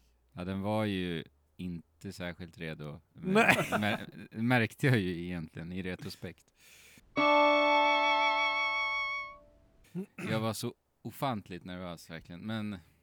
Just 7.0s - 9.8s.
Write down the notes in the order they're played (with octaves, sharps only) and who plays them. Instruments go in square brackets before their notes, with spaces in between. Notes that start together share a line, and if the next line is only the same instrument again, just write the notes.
[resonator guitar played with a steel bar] D4 [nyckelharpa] E5 A5 [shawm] C#6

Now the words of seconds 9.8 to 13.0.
Jag var så ofantligt nervös verkligen, men